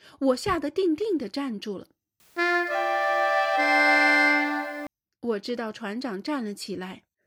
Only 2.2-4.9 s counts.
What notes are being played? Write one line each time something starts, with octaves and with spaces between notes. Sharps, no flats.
F4
D5 E5 G5
D4 C5